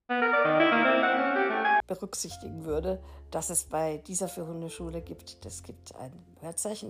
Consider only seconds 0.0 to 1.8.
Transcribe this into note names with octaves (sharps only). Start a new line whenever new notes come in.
B3
A#4
D5
D#3
E4
A#3
C4
F#5
C#4
G4
A3
G#5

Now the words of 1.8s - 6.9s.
berücksichtigen würde, dass es bei dieser für Hundeschule gibt. Es gibt ein Wörtzeichen,